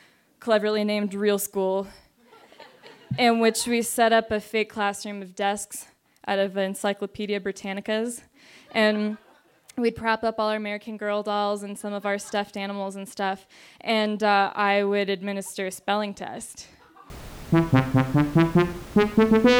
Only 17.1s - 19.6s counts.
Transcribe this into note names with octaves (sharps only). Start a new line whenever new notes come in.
E3
C3
C3
D3
E3
F3
G#3
A3
A3
B3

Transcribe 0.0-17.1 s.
cleverly named Real School, in which we set up a fake classroom of desks out of Encyclopedia Britannicas. And we'd prop up all our American Girl dolls and some of our stuffed animals and stuff, and uh, I would administer a spelling test.